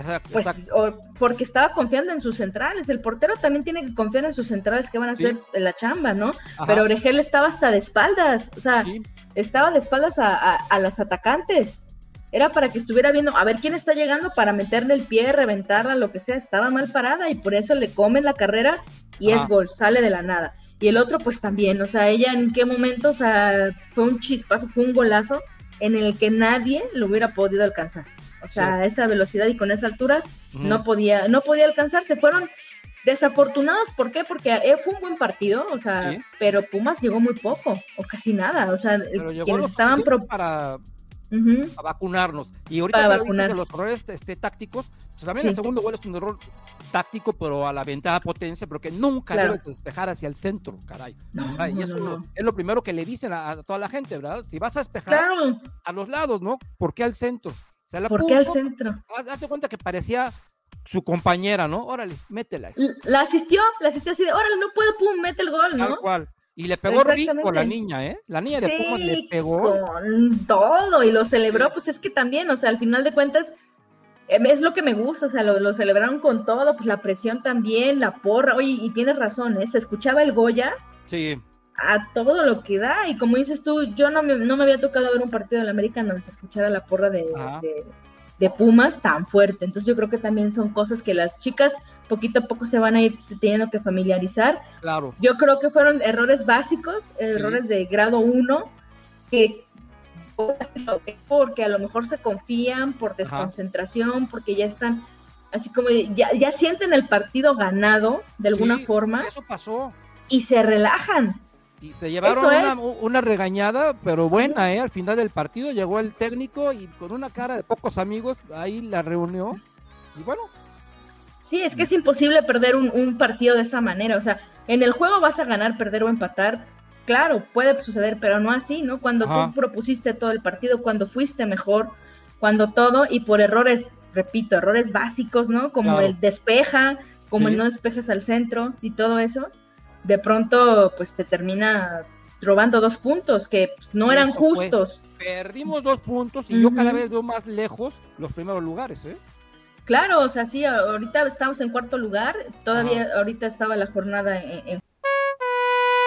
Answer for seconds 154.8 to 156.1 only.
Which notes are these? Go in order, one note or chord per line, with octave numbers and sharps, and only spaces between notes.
C#5
B4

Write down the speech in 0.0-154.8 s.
pues, porque estaba confiando en sus centrales. El portero también tiene que confiar en sus centrales que van a hacer la chamba, ¿no? Pero Oregel estaba hasta de espaldas, o sea, estaba de espaldas a, a, a las atacantes era para que estuviera viendo a ver quién está llegando para meterle el pie, reventarla, lo que sea. Estaba mal parada y por eso le comen la carrera y es gol, sale de la nada. Y el otro, pues también, o sea, ella en qué momento, o sea, fue un chispazo, fue un golazo en el que nadie lo hubiera podido alcanzar. O sea, esa velocidad y con esa altura no podía, no podía alcanzar. Se fueron desafortunados, ¿por qué? Porque eh, fue un buen partido, o sea, pero Pumas llegó muy poco o casi nada, o sea, quienes estaban para a vacunarnos. Y ahorita vacunar. los errores este, tácticos, pues también el segundo gol es un error táctico, pero a la ventaja potencia, porque nunca debe despejar hacia el centro, caray. y eso es lo primero que le dicen a, toda la gente, ¿verdad? Si vas a despejar a los lados, ¿no? ¿Por qué al centro? La ¿Por qué al centro? Hazte cuenta que parecía su compañera, ¿no? Órale, métela. La asistió, la asistió así de, órale, no puedo, pum, mete el gol, ¿no? Tal cual. Y le pegó rico la niña, ¿eh? La niña de Pumas le pegó. Con todo, y lo celebró, pues es que también, o sea, al final de cuentas, em, es lo que me gusta, o sea, lo, celebraron con todo, pues la presión también, la porra, oye, y tienes razón, ¿eh? Se escuchaba el Goya. Sí. A todo lo que da, y como dices tú, yo no me, no me había tocado ver un partido del América donde se escuchara la porra de, de Pumas tan fuerte. Entonces yo creo que también son cosas que las chicas poquito a poco se van a ir teniendo que familiarizar. Claro. Yo creo que fueron errores básicos, errores de grado 1, que porque a lo mejor se confían por desconcentración, porque ya están así como ya, ya sienten el partido ganado de alguna forma. Eso pasó. Y se relajan. Y se llevaron una, una, regañada, pero buena, ¿eh? Al final del partido llegó el técnico y con una cara de pocos amigos ahí la reunió. Y bueno, Sí, es que es imposible perder un, partido de esa manera. O sea, en el juego vas a ganar, perder o empatar. Claro, puede suceder, pero no así, ¿no? Cuando tú propusiste todo el partido, cuando fuiste mejor, cuando todo, y por errores, repito, errores básicos, ¿no? Como el despeja, como el no despejas al centro y todo eso, de pronto, pues te termina robando dos puntos que no eran justos. Perdimos dos puntos y yo cada vez veo más lejos los primeros lugares, ¿eh? Claro, o sea, sí, ahorita estamos en cuarto lugar, todavía ahorita estaba la jornada en,